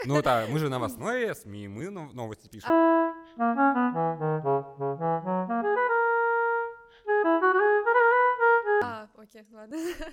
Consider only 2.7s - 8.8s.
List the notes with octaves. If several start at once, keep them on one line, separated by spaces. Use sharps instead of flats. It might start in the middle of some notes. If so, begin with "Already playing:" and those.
Already playing: E4
A#3
C#4
B3
E3
D#3
C#3
C#3
E3
F#3
A#3
G#4
B4
A#4
G#4
E4
F#4
F#4
G#4
A#4
B4
A#4
B4
A#4
G#4